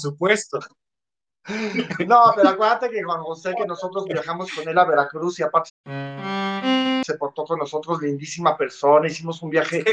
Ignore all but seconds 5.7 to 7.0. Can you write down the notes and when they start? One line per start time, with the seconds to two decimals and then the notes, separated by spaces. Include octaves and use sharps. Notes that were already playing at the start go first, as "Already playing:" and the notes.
5.87 C#3
6.21 G3
6.65 C4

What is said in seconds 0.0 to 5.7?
supuesto. No, pero acuérdate que Juan José, que nosotros viajamos con él a Veracruz y aparte